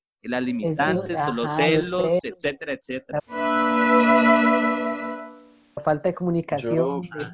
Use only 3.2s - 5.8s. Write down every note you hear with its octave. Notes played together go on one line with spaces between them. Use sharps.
A#3 D4 B4 E5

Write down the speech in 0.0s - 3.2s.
las limitantes, los, celos, etcétera, etcétera.